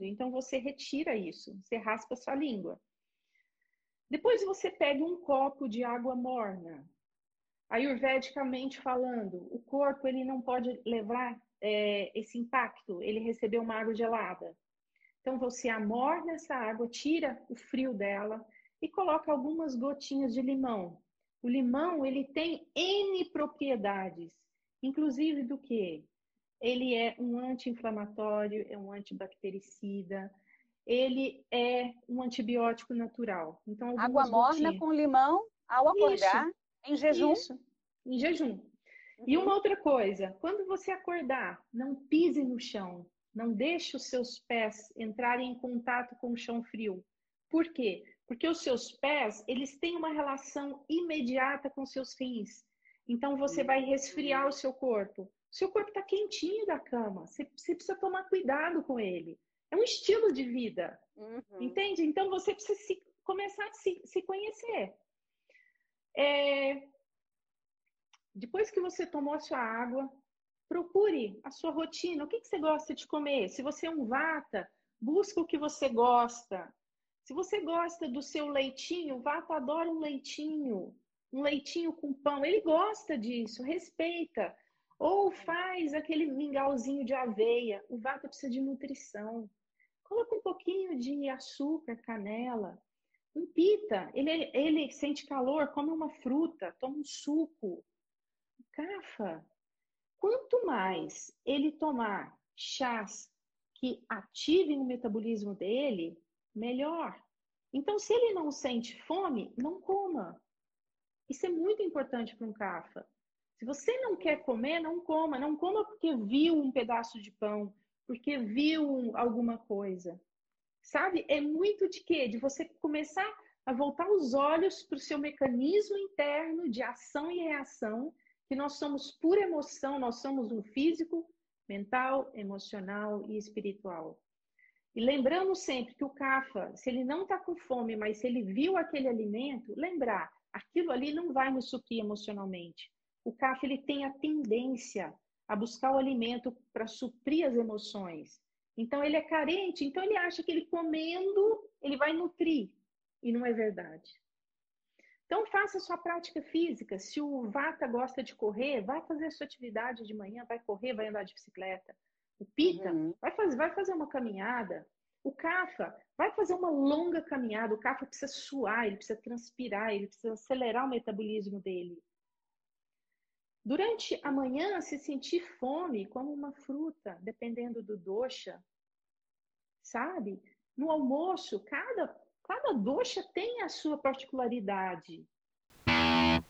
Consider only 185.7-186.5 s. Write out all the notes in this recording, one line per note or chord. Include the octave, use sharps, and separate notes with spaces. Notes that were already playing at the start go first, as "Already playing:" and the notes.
E2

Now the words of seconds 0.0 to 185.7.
Então você retira isso, você raspa a sua língua. Depois você pega um copo de água morna. Ayurvedicamente falando, o corpo ele não pode levar é, esse impacto, ele recebeu uma água gelada. Então você amorna essa água, tira o frio dela e coloca algumas gotinhas de limão. O limão, ele tem N propriedades, inclusive do que? Ele é um anti-inflamatório, é um antibactericida, ele é um antibiótico natural. Então, água morna gotinhas. com limão ao acordar isso, em jejum. Isso, em jejum. E uma outra coisa, quando você acordar, não pise no chão. Não deixe os seus pés entrarem em contato com o chão frio. Por quê? Porque os seus pés, eles têm uma relação imediata com seus rins. Então você vai resfriar o seu corpo. Seu corpo está quentinho da cama. Você, você, precisa tomar cuidado com ele. É um estilo de vida. Uhum. Entende? Então você precisa se, começar a se, se conhecer. É, depois que você tomou a sua água, Procure a sua rotina. O que, que você gosta de comer? Se você é um vata, busca o que você gosta. Se você gosta do seu leitinho, o vata adora um leitinho. Um leitinho com pão. Ele gosta disso, respeita. Ou faz aquele mingauzinho de aveia. O vata precisa de nutrição. Coloca um pouquinho de açúcar, canela. Um pita, ele, ele sente calor, come uma fruta, toma um suco. Cafa, quanto mais ele tomar chás que ativem o metabolismo dele, melhor. Então, se ele não sente fome, não coma. Isso é muito importante para um cafa. Se você não quer comer, não coma. Não coma porque viu um pedaço de pão, porque viu alguma coisa. Sabe? É muito de quê? De você começar a voltar os olhos para o seu mecanismo interno de ação e reação, que nós somos pura emoção, nós somos um físico, mental, emocional e espiritual. E lembrando sempre que o CAFA, se ele não está com fome, mas se ele viu aquele alimento, lembrar, aquilo ali não vai nos suprir emocionalmente. O CAFA ele tem a tendência a buscar o alimento para suprir as emoções. Então ele é carente, então ele acha que ele comendo, ele vai nutrir. E não é verdade. Então faça sua prática física. Se o Vata gosta de correr, vai fazer a sua atividade de manhã, vai correr, vai andar de bicicleta. O Pita uhum. vai, fazer, vai fazer uma caminhada. O Kafa vai fazer uma longa caminhada. O Kafa precisa suar, ele precisa transpirar, ele precisa acelerar o metabolismo dele. Durante a manhã, se sentir fome, como uma fruta, dependendo do dosha, sabe? No almoço, cada, cada dosha tem a sua particularidade.